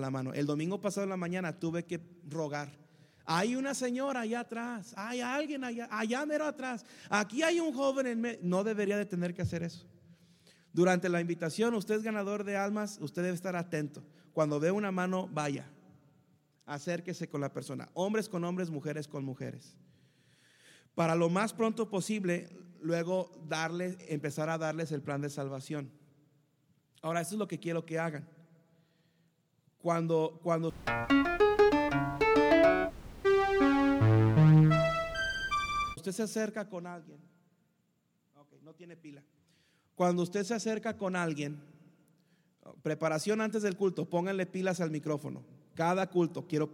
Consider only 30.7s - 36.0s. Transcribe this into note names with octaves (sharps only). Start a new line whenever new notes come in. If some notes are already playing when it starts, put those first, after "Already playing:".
A#2
C#4
F4
G#4
G#4
D4
C#3
A4
D4
E4
F#3
G4
C#4
A2
D#3
E5
G6
D6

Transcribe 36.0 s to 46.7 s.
usted se acerca con alguien, no tiene pila. Cuando usted se acerca con alguien, preparación antes del culto, pónganle pilas al micrófono. Cada culto, quiero